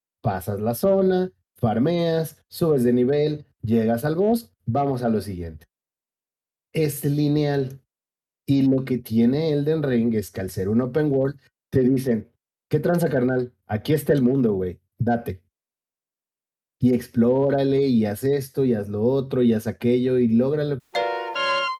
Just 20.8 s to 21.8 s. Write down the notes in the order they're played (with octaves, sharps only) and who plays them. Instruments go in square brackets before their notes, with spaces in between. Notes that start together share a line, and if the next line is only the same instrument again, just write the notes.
[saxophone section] F4 F#4 [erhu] A#4 [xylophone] B4 D5 F5
[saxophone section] F#3 D4 C#5 [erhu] C6 [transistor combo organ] F6